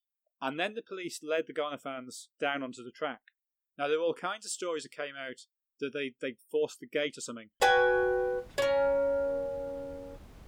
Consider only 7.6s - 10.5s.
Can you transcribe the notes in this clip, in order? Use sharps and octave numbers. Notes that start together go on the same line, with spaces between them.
F#4 B4 G5 G#5
C#4 A#4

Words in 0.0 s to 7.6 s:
And then the police led the Ghana fans down onto the track. Now there were all kinds of stories that came out that they they forced the gate or something.